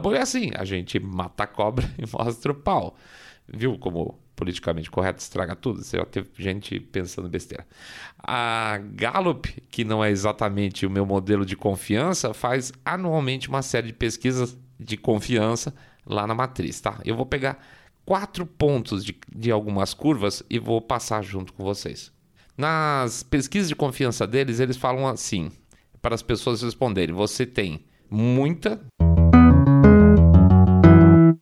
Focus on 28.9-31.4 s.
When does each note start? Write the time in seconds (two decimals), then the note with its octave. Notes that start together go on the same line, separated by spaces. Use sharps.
29.00 E2
29.17 E2
29.33 E2 B3
29.50 C#3
29.67 C#3
29.83 E2 G#3
30.00 E2
30.17 E2
30.34 F#2
30.50 F#2
30.67 F#2
30.84 F#2 E3
31.01 F#2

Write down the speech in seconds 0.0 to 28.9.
Bolha é assim, a gente mata a cobra e mostra o pau. Viu como politicamente correto estraga tudo? Você já teve gente pensando besteira. A Gallup, que não é exatamente o meu modelo de confiança, faz anualmente uma série de pesquisas de confiança lá na matriz, tá? Eu vou pegar quatro pontos de, de algumas curvas e vou passar junto com vocês. Nas pesquisas de confiança deles, eles falam assim, para as pessoas responderem: você tem muita,